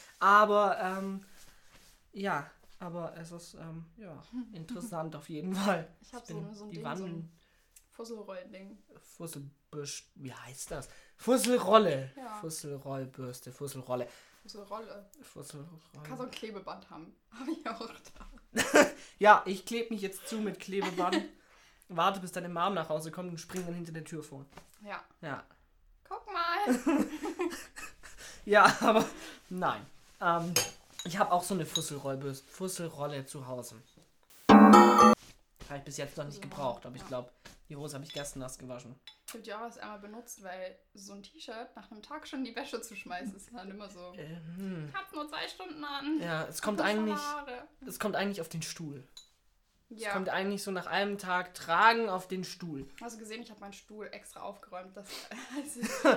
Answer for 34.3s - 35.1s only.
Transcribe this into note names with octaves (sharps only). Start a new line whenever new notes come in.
G#3 A3 B3 C#4 D4 A4
F4 B4 G#5 D#6 E6
A3 B4 D6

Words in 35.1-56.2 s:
Habe ich bis jetzt noch nicht Fusselrolle, gebraucht, aber ich glaube, die Hose habe ich gestern nass gewaschen. Ich habe die auch erst einmal benutzt, weil so ein T-Shirt nach einem Tag schon in die Wäsche zu schmeißen ist dann immer so. Äh, hm. Ich hab nur zwei Stunden an. Ja, es kommt eigentlich, es kommt eigentlich auf den Stuhl. Es Ja. kommt eigentlich so nach einem Tag tragen auf den Stuhl. Hast du gesehen, ich habe meinen Stuhl extra aufgeräumt. Das, als ich,